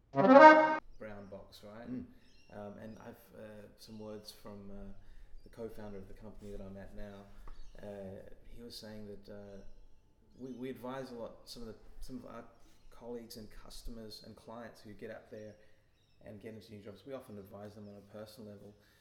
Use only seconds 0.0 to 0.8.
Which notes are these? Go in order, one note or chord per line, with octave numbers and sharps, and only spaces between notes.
C#3
G3
C4
C#4
D#4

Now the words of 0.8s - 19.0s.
brown box, right? Mm. Um, and I've uh, some words from uh, the co-founder of the company that I'm at now. Uh, he was saying that uh, we, we advise a lot some of the some of our colleagues and customers and clients who get out there and get into new jobs. We often advise them on a personal level.